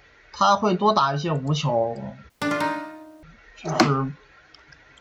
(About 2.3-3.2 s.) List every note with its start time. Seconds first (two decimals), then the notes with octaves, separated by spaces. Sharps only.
2.42 D4
2.51 F4
2.60 D#4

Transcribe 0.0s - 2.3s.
他会多打一些无球，